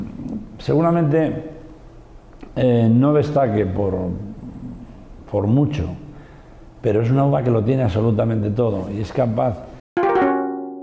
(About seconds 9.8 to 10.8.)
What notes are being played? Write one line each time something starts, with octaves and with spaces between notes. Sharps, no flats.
F4
G4
A#4
F#4
C#4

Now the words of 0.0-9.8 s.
seguramente no destaque por, por mucho, pero es una uva que lo tiene absolutamente todo y es capaz